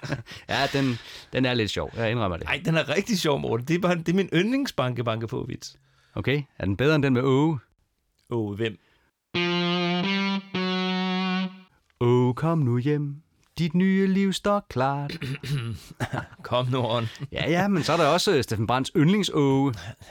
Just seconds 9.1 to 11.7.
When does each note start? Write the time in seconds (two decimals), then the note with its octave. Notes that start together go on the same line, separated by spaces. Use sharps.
9.35 F3
10.03 G3
10.55 F#3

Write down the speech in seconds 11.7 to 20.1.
Åh, kom nu hjem. Dit nye liv står klart. Kom nu on. Ja, ja, men så er der også øh, Steffen Brands yndlingsåge.